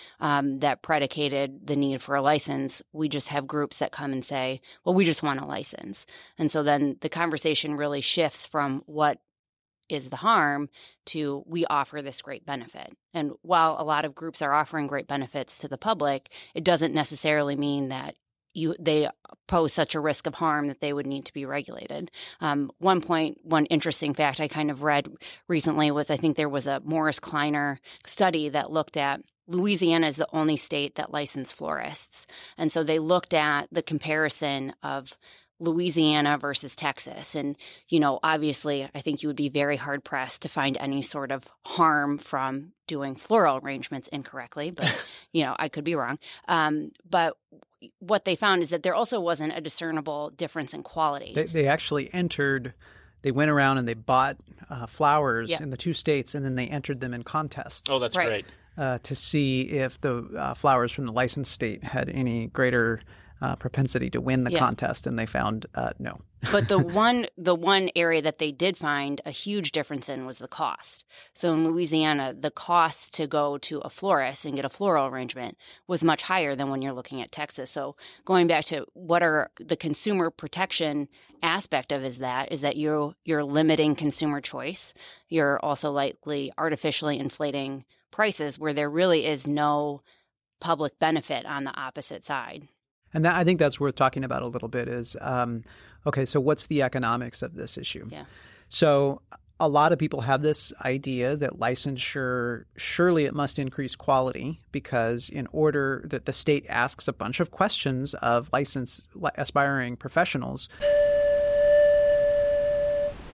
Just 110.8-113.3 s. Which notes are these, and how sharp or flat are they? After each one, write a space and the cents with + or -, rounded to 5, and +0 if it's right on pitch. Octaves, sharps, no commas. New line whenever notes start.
D5 -20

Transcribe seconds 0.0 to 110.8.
um, that predicated the need for a license, we just have groups that come and say, well, we just want a license. And so then the conversation really shifts from what is the harm to we offer this great benefit. And while a lot of groups are offering great benefits to the public, it doesn't necessarily mean that you they pose such a risk of harm that they would need to be regulated. Um, one point, one interesting fact I kind of read recently was I think there was a Morris Kleiner study that looked at Louisiana is the only state that licensed florists. And so they looked at the comparison of Louisiana versus Texas. And, you know, obviously, I think you would be very hard pressed to find any sort of harm from doing floral arrangements incorrectly, but, you know, I could be wrong. Um, but what they found is that there also wasn't a discernible difference in quality. They, they actually entered, they went around and they bought uh, flowers in the two states and then they entered them in contests. Oh, that's right. great. Uh, to see if the uh, flowers from the licensed state had any greater uh, propensity to win the Yeah. contest, and they found uh, no. but the one the one area that they did find a huge difference in was the cost. So in Louisiana, the cost to go to a florist and get a floral arrangement was much higher than when you're looking at Texas. So going back to what are the consumer protection aspect of is that is that you're you're limiting consumer choice. You're also likely artificially inflating prices where there really is no public benefit on the opposite side. And that, I think that's worth talking about a little bit. Is um, okay. So what's the economics of this issue? Yeah. So a lot of people have this idea that licensure surely it must increase quality because in order that the state asks a bunch of questions of license li- aspiring professionals